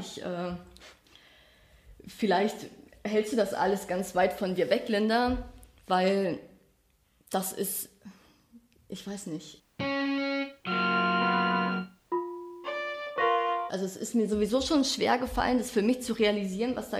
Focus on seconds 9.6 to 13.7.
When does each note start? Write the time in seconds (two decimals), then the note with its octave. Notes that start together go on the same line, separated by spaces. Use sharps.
9.80 C#4 C#5
10.67 F#3 A#3 F4 F6
11.22 B3
12.12 F4 B5
12.64 D5
13.18 F4 A#4 B4 C#6 A#6